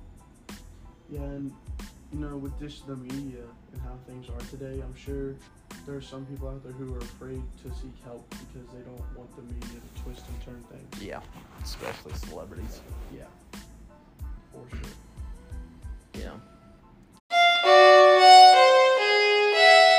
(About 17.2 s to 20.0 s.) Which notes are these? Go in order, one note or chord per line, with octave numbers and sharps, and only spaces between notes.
F5
F#4 D5
F#5
C5
G#4
E5 F#5